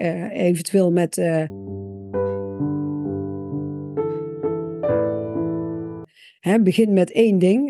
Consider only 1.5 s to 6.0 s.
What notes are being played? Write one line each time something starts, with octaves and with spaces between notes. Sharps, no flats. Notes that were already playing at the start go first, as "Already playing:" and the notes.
Already playing: G2
G2
G2 B4
D3
G2
D3
E3 A4
E3 A4
D5
A2 B4
E3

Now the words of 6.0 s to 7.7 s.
hè, begin met één ding.